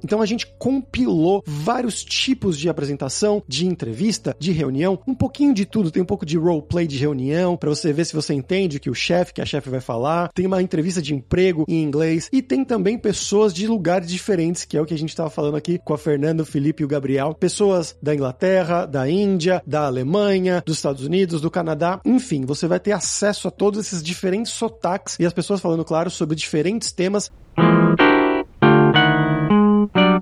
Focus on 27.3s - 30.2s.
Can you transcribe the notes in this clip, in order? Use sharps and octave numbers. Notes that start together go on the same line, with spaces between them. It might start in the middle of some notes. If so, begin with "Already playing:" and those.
E3 F3 G#3 A#3
D4 E4 F#4 G4 A#4 C5
D3 A3 F4 G4
D2 D#3 E4 F#5
G#3
F#3 G3 D4 D5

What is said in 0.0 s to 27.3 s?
Então a gente compilou vários tipos de apresentação, de entrevista, de reunião, um pouquinho de tudo, tem um pouco de roleplay de reunião, para você ver se você entende o que o chefe, que a chefe vai falar, tem uma entrevista de emprego em inglês e tem também pessoas de lugares diferentes, que é o que a gente estava falando aqui com a Fernanda, o Felipe e o Gabriel. Pessoas da Inglaterra, da Índia, da Alemanha, dos Estados Unidos, do Canadá, enfim, você vai ter acesso a todos esses diferentes sotaques e as pessoas falando, claro, sobre diferentes temas